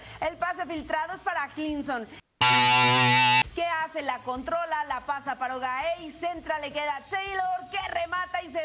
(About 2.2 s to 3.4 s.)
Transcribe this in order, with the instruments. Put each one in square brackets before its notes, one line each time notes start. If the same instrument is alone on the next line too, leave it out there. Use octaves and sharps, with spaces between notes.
[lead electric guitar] B2